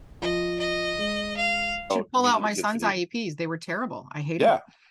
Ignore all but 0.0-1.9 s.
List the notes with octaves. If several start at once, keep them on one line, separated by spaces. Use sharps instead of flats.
F3 D#5
D#5
G#3
F5